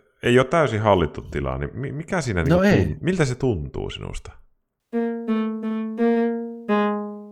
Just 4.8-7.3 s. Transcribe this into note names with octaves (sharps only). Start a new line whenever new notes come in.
A#3
A3
A3
A#3
G#3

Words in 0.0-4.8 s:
ei ole täysin hallittu tila, niin mikä siinä no niin ei. Tunt, miltä se tuntuu sinusta?